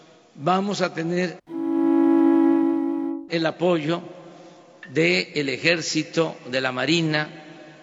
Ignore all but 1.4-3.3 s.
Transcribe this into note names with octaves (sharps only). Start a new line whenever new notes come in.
C#4 E4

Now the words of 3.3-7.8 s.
el apoyo del ejército, de la marina,